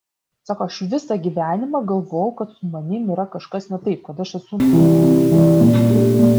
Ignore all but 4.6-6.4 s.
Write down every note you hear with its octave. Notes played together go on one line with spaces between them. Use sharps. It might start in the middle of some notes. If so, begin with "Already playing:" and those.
Already playing: C3
E3 G3
C3
E3 G3
A#2
A3 D4 G4
A#2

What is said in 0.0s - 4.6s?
Sako, aš visą gyvenimą galvau, kad su manim yra kažkas ne taip, kad aš esu,